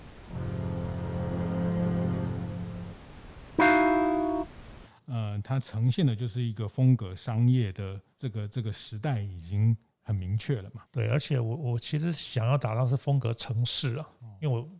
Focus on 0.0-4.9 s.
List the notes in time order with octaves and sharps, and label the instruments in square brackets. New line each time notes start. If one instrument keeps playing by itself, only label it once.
[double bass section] F1 F2 G#2 C3 F3
[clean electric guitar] D#4 E4 F#4 F5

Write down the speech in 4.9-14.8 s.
呃，它呈现的就是一个风格商业的这个这个时代已经很明确了嘛。对，而且我我其实想要打造是风格城市啊，因为我。